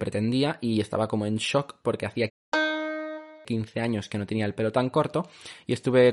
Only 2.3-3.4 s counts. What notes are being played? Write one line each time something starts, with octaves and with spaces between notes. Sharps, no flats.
D#4